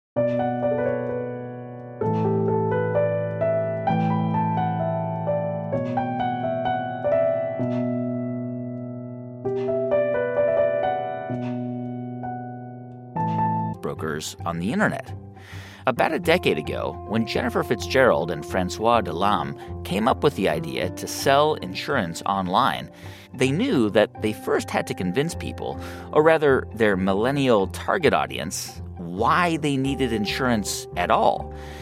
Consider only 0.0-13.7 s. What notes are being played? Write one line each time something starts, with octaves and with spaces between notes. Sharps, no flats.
B2 D5
F#5
D5
A4
B4
C#5
B4
A2 E3 A4
G4
A4
B4
D5
E5
A2 E3 G5
B5
A5
F#5
E5
D5
B2 C#5
G5
F#5
E5
F#5
D5
E5
B2
B2 G4
E5
D5
B4
D5
E5
D5
F#5
B2
F#5
A2 E3 A5
A5